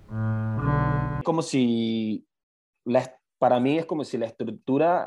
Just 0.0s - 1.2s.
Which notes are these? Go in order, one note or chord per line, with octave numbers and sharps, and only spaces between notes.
A2
B1 D3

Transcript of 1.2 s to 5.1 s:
como si, la, para mí es como si la estructura,